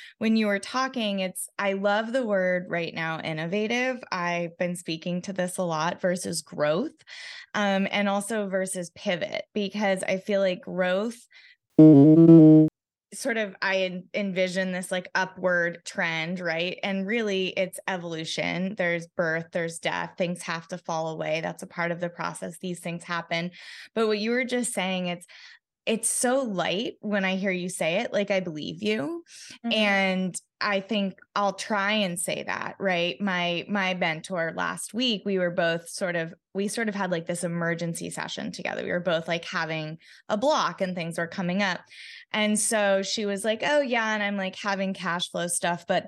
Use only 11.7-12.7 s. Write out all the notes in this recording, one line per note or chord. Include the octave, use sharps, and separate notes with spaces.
D#3
C#3
D#3
E3
E3
D#3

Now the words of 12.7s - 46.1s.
sort of I envision this like upward trend, right? And really it's evolution. There's birth, there's death, things have to fall away. That's a part of the process. These things happen. But what you were just saying, it's it's so light when I hear you say it, like I believe you. Mm-hmm. And I think I'll try and say that, right? My my mentor last week, we were both sort of we sort of had like this emergency session together. We were both like having a block and things were coming up. And so she was like, "Oh yeah, and I'm like having cash flow stuff, but